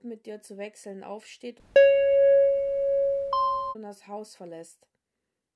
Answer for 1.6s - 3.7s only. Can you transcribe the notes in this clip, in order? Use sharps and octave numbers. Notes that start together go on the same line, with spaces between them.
C#5
C6